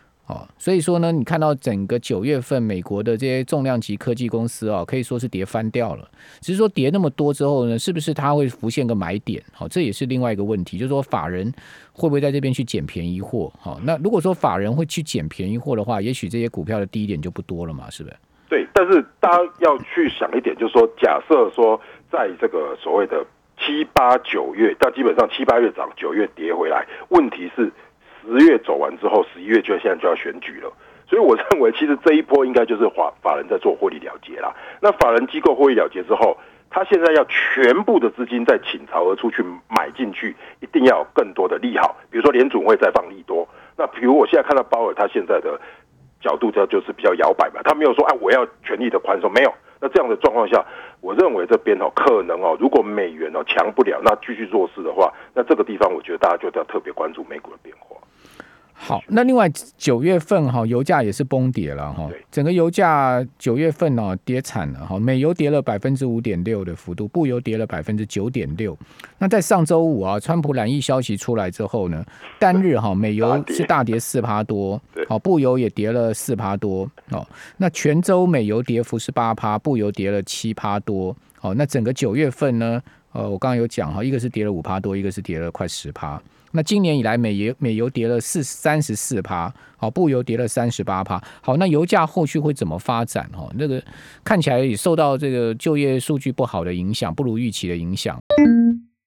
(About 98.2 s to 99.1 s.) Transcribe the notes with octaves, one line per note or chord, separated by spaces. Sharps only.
D5
D4
A#3